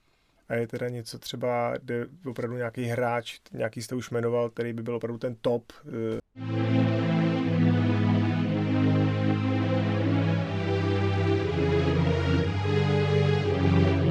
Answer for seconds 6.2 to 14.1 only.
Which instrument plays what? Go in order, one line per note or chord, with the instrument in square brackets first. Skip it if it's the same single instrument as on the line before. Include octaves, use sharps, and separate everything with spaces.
[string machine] A2 E3 C4
C4
G#2 E3 B3
G#2 D#3 C4
G#2 E3
C#4
G2 E3 G4
F2 C#3 E3 G#4
A#4
G2 D3 G#4
F#2 C#3 E3 G4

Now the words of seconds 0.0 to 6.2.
a je teda něco třeba, kde opravdu nějaký hráč, nějaký jste už jmenoval, který by byl opravdu ten top, eh,